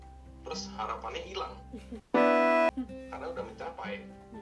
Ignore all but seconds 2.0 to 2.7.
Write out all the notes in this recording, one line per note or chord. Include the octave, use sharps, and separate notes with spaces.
B3 D4 E4 B4 E5